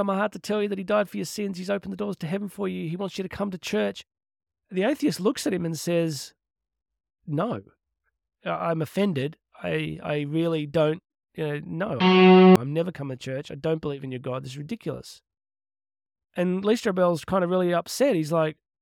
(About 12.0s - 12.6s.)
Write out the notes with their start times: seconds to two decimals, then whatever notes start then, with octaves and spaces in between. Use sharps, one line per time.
12.01 F#3